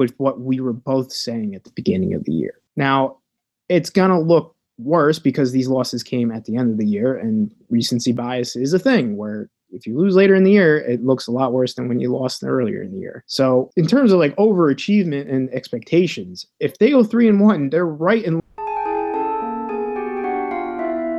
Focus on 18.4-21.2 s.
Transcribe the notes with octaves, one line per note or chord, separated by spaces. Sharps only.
G#4 A5
G#5
G5
E4 G#4 G#5
C#4 A4 A5
A#3
B3 G#4 G#5
F#4 G4 G5
G5
D4 F#4 F#5
B3 F4 F5
B3 E4 E5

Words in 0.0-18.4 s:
with what we were both saying at the beginning of the year. Now, it's going to look worse because these losses came at the end of the year, and recency bias is a thing where if you lose later in the year, it looks a lot worse than when you lost earlier in the year. So, in terms of like overachievement and expectations, if they go three and one, they're right in